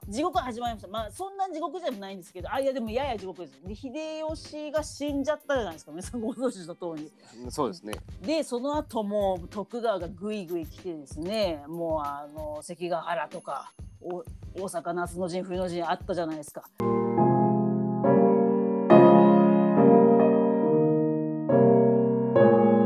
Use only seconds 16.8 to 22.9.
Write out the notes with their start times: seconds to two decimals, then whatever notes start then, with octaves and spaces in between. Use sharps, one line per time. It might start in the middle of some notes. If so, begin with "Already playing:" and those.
Already playing: A#2 G3 A#3 C6
17.17 C3 F3 G#3 G#5
18.04 C#3 G3 A#3 C#5
18.90 C#3 F3 G#3 D#5
19.77 C#3 G3 A#3
20.20 D#5
20.63 D#3 A#3
21.49 C3 G3 A#3 C#5
22.35 A#2 G#3 C#5